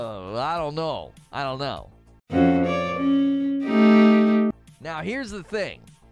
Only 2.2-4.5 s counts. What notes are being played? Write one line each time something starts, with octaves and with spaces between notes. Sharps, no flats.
F2 C#4 F#4
C#5 D5
C#4
A3 D#4 G4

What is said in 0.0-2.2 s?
I don't know. I don't know.